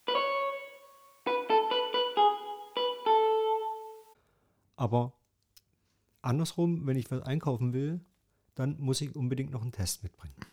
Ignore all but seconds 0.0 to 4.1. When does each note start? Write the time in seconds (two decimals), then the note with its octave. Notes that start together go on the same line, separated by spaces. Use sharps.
0.08 B4
0.15 C#5
1.27 B4
1.50 A4
1.71 B4
1.94 B4
2.17 G#4
2.77 B4
3.06 A4